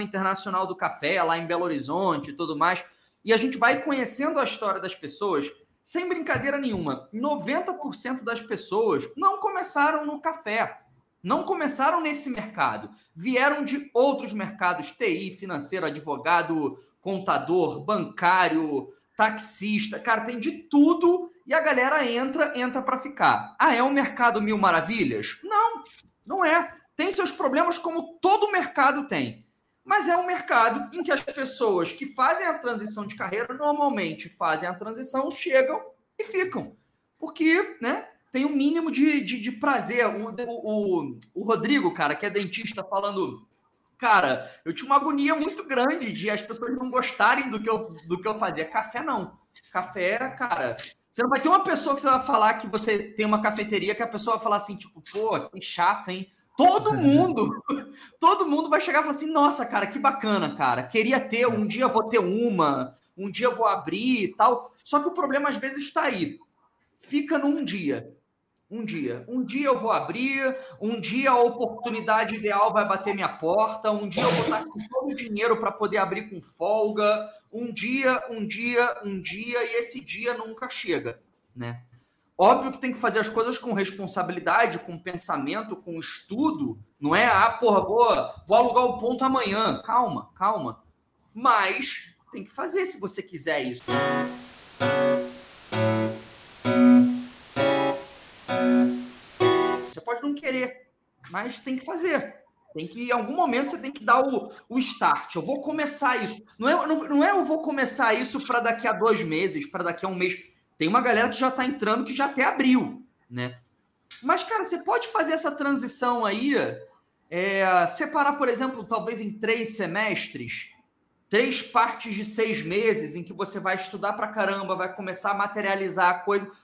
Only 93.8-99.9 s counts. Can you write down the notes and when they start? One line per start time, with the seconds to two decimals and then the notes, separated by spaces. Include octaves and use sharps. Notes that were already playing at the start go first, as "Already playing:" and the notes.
93.88 C#3 E3 B3 F#4
94.80 C#3 F#3 B3 D4 F#4
95.72 A2 F#3 A3 E4
96.65 B2 F#3 B3
97.56 C#3 G3 C#4 E4
98.48 B2 F#3 B3
99.40 E3 G3 B3 F#4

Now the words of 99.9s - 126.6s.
Você pode não querer, mas tem que fazer. Tem que, em algum momento, você tem que dar o, o start. Eu vou começar isso. Não é, não, não é eu vou começar isso para daqui a dois meses, para daqui a um mês. Tem uma galera que já está entrando que já até abriu, né? Mas, cara, você pode fazer essa transição aí, é, separar, por exemplo, talvez em três semestres, três partes de seis meses em que você vai estudar para caramba, vai começar a materializar a coisa.